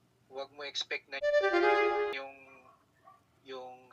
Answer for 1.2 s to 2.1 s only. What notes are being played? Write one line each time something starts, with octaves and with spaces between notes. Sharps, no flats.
D5
D5
G4
F4
G#4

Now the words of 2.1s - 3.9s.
yung yung